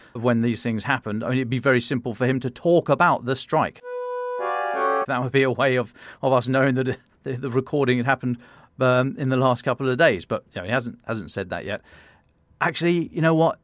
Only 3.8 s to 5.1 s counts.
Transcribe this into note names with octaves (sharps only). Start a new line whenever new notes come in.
B4
F#4 G4 D5 F5 G#5
C#4 G4 A4 C#5 F#5 G5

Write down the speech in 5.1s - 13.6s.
That would be a way of of us knowing that the, the recording had happened um, in the last couple of days. But you know, he hasn't hasn't said that yet. Actually, you know what?